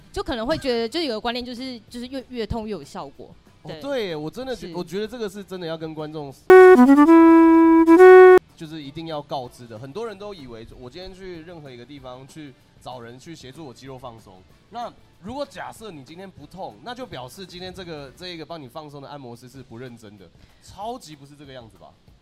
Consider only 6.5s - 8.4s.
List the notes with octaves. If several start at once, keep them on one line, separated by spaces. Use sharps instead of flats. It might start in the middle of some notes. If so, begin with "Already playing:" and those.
Already playing: F#4
B3
C#4
D4
E4
E4
F#4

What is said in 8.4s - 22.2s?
就是一定要告知的。很多人都以为我今天去任何一个地方去找人去协助我肌肉放松，那如果假设你今天不痛，那就表示今天这个这一个帮你放松的按摩师是不认真的，超级不是这个样子吧？